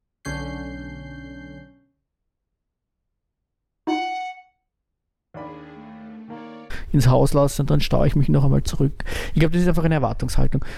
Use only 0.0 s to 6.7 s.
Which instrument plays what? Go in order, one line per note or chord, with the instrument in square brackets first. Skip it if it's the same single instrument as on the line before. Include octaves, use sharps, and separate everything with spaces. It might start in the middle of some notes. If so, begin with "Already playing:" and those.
[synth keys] B1 D3 C#4 G6 C7
[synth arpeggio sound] D#4 F4 [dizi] F#5
[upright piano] D#2 D5 B5 [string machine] D4 G#4
[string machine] A3
[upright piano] D#3 A#3 [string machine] C#5 D5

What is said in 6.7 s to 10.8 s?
ins Haus lasse und dann staue ich mich noch einmal zurück. Ich glaube, das ist einfach eine Erwartungshaltung.